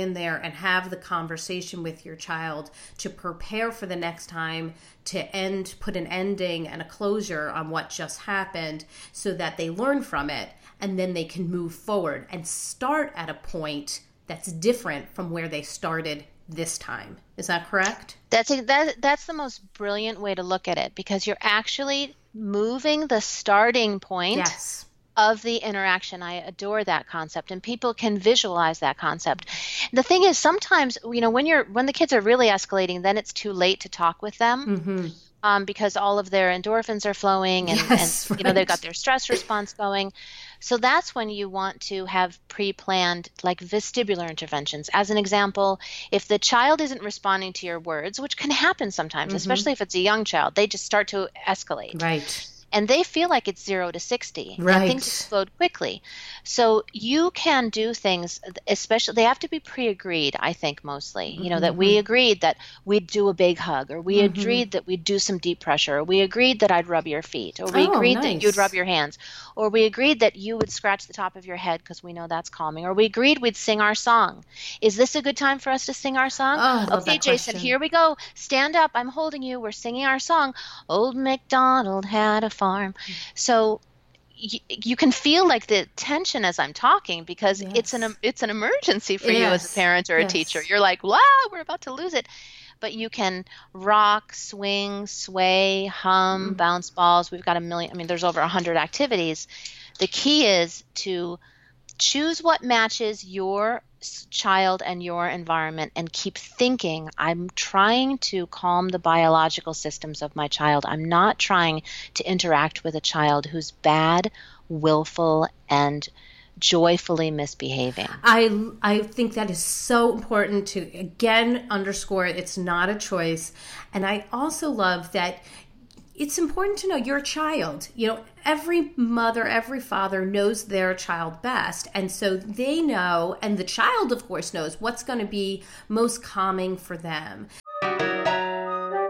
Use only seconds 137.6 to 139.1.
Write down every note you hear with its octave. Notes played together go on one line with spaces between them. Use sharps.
D5 D#6
G3 F#4
F#3 E4 A#4
F#3 E5 A#5
D#6
G4 D5